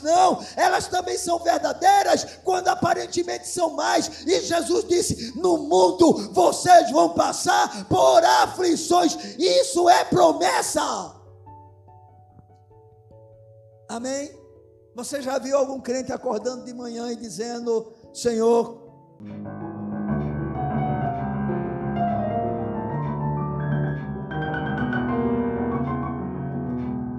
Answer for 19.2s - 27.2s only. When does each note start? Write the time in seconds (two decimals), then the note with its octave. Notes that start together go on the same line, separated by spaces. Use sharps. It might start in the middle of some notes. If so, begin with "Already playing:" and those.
Already playing: G#2
19.29 G#1
19.45 G#1
19.61 E3 G#5
19.76 G#2
19.92 G#1
20.08 D2
20.24 E1
20.38 E3
20.55 C#3 F#5
20.70 D2
20.78 F#5
20.85 E1
21.01 C3 F5
21.18 C#2
21.33 C#2
21.48 F3
21.64 C3
21.80 C#2
21.95 G#2 F5
22.07 A1 E5
22.19 D#5
22.27 A#3 F5
22.43 F3
22.58 G#2 G5
22.74 A1 A5
22.90 D3 A#5
22.98 C6
23.05 D2 B5
23.20 D2 A5
23.37 F#3 D6
23.52 D3
23.60 G#6
23.68 D2 G6
23.83 C3 G#6
23.99 C#2
24.15 G3
24.31 D#3 G6
24.42 C3 G6
24.54 F#6
24.61 C#2 G6
24.77 B2 F#6
24.93 E2 F#6
25.08 A#3 C6
25.24 G3
25.40 B2
25.56 E2
25.71 C#3 C#6
25.87 E2 C6
26.03 E2 C#6
26.19 F#3
26.34 C#3
26.50 E2
26.65 B2
26.81 C#2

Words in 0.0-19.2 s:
não. Elas também são verdadeiras quando aparentemente são mais. E Jesus disse: No mundo vocês vão passar por aflições. Isso é promessa. Amém? Você já viu algum crente acordando de manhã e dizendo: Senhor,